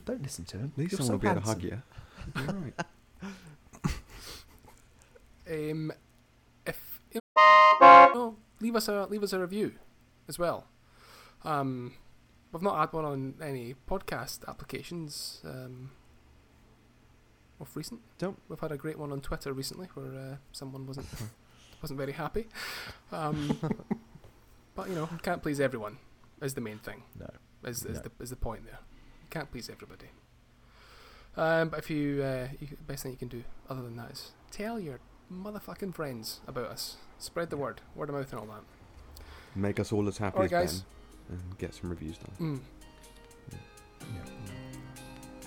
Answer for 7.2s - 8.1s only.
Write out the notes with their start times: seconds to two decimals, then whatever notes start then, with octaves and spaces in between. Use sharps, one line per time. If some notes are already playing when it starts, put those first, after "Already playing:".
7.37 D#5 A#5 C6
7.81 C#4 F4 C5 C#5